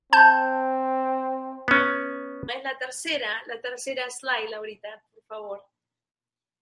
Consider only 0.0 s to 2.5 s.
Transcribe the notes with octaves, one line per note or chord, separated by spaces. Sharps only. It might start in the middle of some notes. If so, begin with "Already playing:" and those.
C4 A5 G6
B3 C#4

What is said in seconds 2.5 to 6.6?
Es la tercera, la tercera slide, ahorita, por favor.